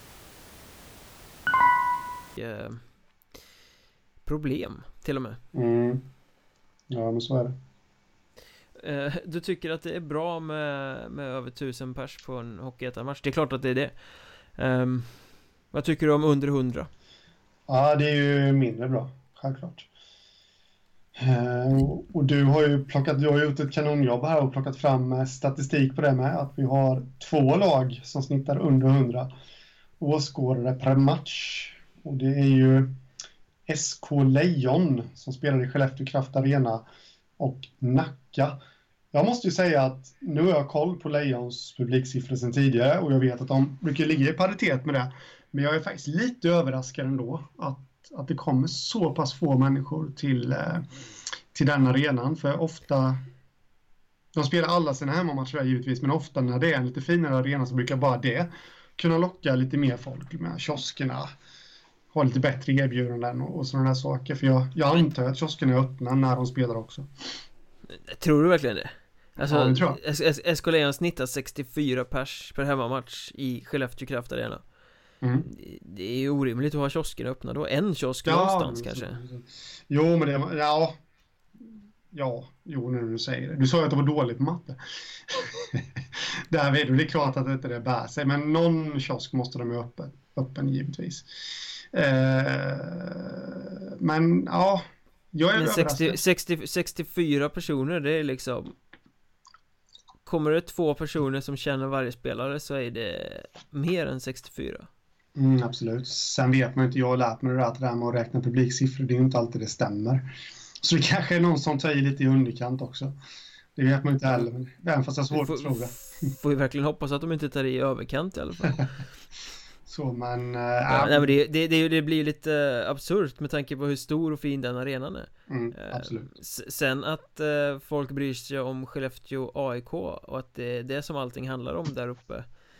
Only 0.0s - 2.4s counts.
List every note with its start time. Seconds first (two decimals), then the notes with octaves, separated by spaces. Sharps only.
1.47 F#6
1.54 C6
1.60 B5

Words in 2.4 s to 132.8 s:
eh, problem till och med. Mm. Ja, men så är det. Eh, du tycker att det är bra med, med över tusen pers på en Hockeyettan-match? Det är klart att det är det. Um, vad tycker du om under hundra? Ja, det är ju mindre bra, självklart. Uh, och du har ju plockat, du har gjort ett kanonjobb här och plockat fram eh, statistik på det med att vi har två lag som snittar under 100 åskådare per match. Och det är ju SK Lejon som spelar i Skellefteå Kraft Arena och Nacka. Jag måste ju säga att nu har jag koll på Lejons publiksiffror sedan tidigare och jag vet att de brukar ligga i paritet med det. Men jag är faktiskt lite överraskad ändå att att det kommer så pass få människor till, eh, till den arenan. För ofta, de spelar alla sina hemmamatcher där givetvis, men ofta när det är en lite finare arena så brukar bara det kunna locka lite mer folk med kioskerna, ha lite bättre erbjudanden och, och sådana där saker. För jag, jag antar att kioskerna är öppna när de spelar också. Tror du verkligen det? Alltså, ja, det tror jag. SK Lejon snittar 64 pers per hemmamatch i Skellefteå Kraft Arena. Mm. Det är ju orimligt att ha kiosken öppna då, en kiosk ja, någonstans kanske Jo men det, ja Ja, jo när du säger det Du sa ju att det var dåligt på matte därvid. Och det är klart att inte det bär sig, men någon kiosk måste de ha öppen, öppen givetvis. Eh, men ja, jag är Men 60, överraskad. 60, 64 personer, det är liksom Kommer det två personer som känner varje spelare så är det mer än 64 Mm, absolut. Sen vet man ju inte, jag har lärt mig det där, att det där med att räkna publiksiffror, det är ju inte alltid det stämmer. Så det kanske är någon som tar i lite i underkant också. Det vet man ju inte heller, även fast jag har svårt får, att tro det. Får vi verkligen hoppas att de inte tar i överkant i alla fall Så, men... Äh, ja, nej, men det, det, det, blir lite absurt med tanke på hur stor och fin den arenan är. Mm, Eh, absolut. Sen att eh, folk bryr sig om Skellefteå AIK och att det är det som allting handlar om där uppe